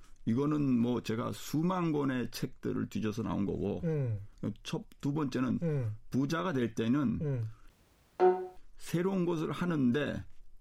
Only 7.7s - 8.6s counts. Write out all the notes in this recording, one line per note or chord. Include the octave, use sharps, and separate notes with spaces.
F#3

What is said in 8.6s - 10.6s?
새로운 것을 하는데